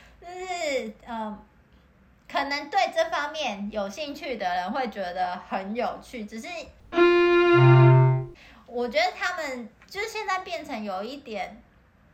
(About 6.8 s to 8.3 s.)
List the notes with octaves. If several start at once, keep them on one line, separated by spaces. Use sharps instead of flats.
F4
C3